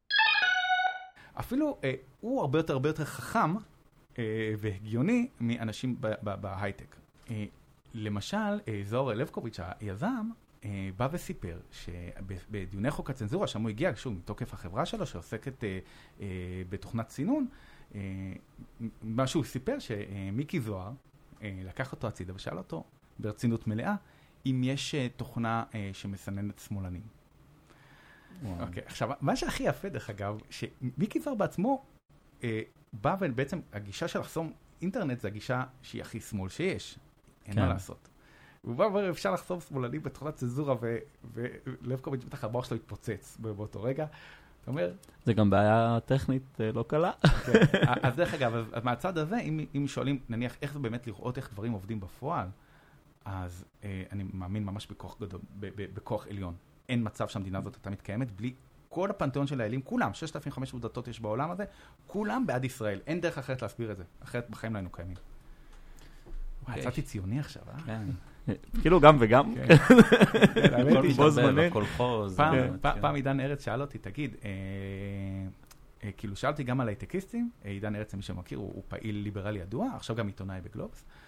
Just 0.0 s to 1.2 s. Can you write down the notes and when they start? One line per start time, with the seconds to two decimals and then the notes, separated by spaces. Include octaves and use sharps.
0.11 G#6
0.18 A5
0.26 D#6
0.34 G#5
0.42 F#5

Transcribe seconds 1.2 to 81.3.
אפילו אה, הוא הרבה יותר הרבה יותר חכם אה, והגיוני מאנשים בהייטק. אה, למשל, אה, זוהר לבקוביץ', היזם, אה, בא וסיפר שבדיוני חוק הצנזורה, שם הוא הגיע, שוב, מתוקף החברה שלו שעוסקת אה, אה, בתוכנת סינון, אה, מה שהוא סיפר שמיקי זוהר אה, לקח אותו הצידה ושאל אותו ברצינות מלאה, אם יש אה, תוכנה אה, שמסננת שמאלנים. אוקיי, עכשיו, מה שהכי יפה, דרך אגב, שמיקי זוהר בעצמו אה, בא ובעצם, הגישה של לחסום אינטרנט זה הגישה שהיא הכי שמאל שיש, אין מה כן. לעשות. הוא בא ואומר, אפשר לחסום שמאלנים בתוכנת צנזורה, ולבקוביץ' בטח המוח שלו התפוצץ באותו רגע. אתה אומר... זה גם בעיה טכנית אה, לא קלה. כן, אז דרך אגב, אז מהצד הזה, אם שואלים, נניח, איך זה באמת לראות איך דברים עובדים בפועל, אז אה, אני מאמין ממש בכוח גדול, בכוח עליון. אין מצב שהמדינה הזאת הייתה מתקיימת בלי כל הפנתיאון של האלים, כולם, 6,500 דתות יש בעולם הזה, כולם בעד ישראל. אין דרך אחרת להסביר את זה, אחרת בחיים לא היינו קיימים. וואי, אוקיי. יצאתי ציוני עכשיו, אה? כן. כאילו גם וגם. כן. בו זמנית. פעם עידן ארץ שאל אותי, תגיד, אה, אה, כאילו שאלתי גם על הייטקיסטים, אה, עידן ארץ, מי שמכיר, הוא פעיל ליברלי ידוע, עכשיו גם עיתונאי בגלובס.